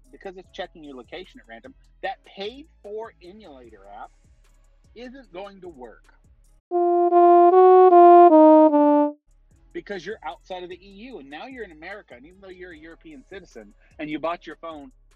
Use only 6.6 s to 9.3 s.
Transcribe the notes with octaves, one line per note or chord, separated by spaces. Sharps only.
F4
F4
F#4
F4
D#4
D4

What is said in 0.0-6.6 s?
Because it's checking your location at random, that paid for emulator app isn't going to work